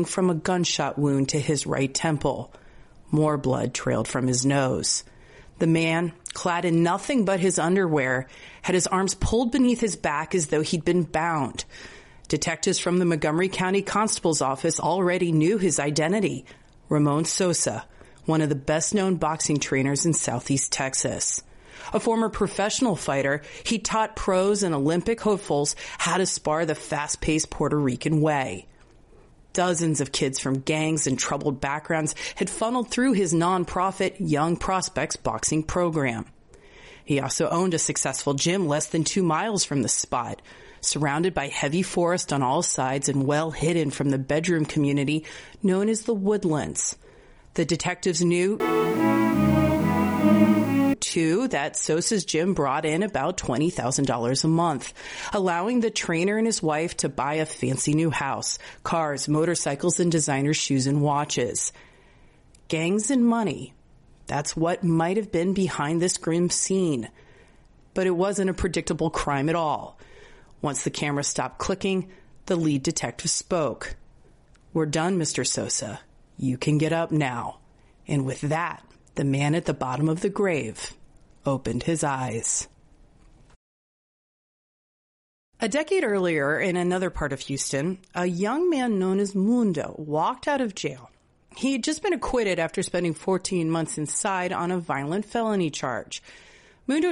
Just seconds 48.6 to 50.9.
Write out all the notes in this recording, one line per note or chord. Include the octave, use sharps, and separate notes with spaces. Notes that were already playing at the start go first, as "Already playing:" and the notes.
Already playing: E3 B3 F#4 A4
B2 A3 C#4 E4
E2 C#3 G#3 D#4
F#2 E3 G#3 B3
A2 G#3 D#4
F#3 C#4